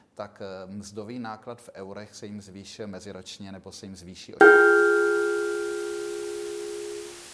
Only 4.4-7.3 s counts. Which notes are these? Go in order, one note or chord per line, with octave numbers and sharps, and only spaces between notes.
F4 G#4 G5 F6 G6